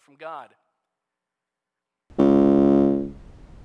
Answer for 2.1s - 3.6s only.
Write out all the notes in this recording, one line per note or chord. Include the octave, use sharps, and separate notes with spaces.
C#2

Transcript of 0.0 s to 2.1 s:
from God.